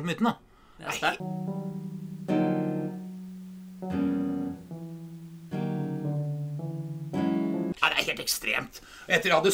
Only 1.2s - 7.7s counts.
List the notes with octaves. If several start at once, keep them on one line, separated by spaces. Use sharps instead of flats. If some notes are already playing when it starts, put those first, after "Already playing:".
Already playing: D#3 F#3
G3
D3 F3 F#3 A#3 D#4 G4
F#3
E2 B2 F3 G3 A#3 C#4
E3
D3 F#3 A#3 D#4 G4
C#3
D3
E3
E3 F#3 G#3 C#4 E4
F3